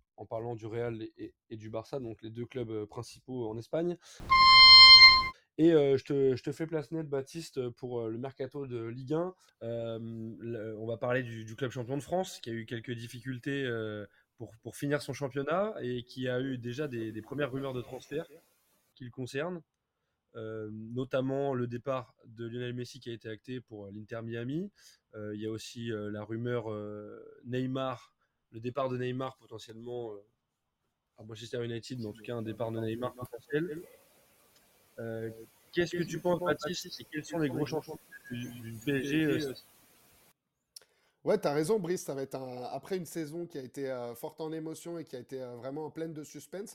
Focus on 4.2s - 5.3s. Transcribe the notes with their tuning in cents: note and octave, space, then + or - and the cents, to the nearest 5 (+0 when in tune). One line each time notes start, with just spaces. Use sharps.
C6 +5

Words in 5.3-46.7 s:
Et euh, je, te, je te fais place nette, Baptiste, pour euh, le Mercato de Ligue 1. Euh, le- on va parler du, club champion de France, qui a eu quelques difficultés euh, pour, pour finir son championnat et qui a eu déjà des, des premières rumeurs de transfert qui le concernent. Euh, notamment le départ de Lionel Messi qui a été acté pour l'Inter Miami. Euh, il y a aussi euh, la rumeur euh, Neymar, le départ de Neymar potentiellement euh, à Manchester United, mais en tout cas un départ de Neymar potentiel. Euh, Qu'est-ce que tu penses, Baptiste, et quels sont les gros changements du, du PSG euh, Ouais, t'as raison, Brice. Ça va être un- après une saison qui a été euh, forte en émotion et qui a été euh, vraiment pleine de suspense.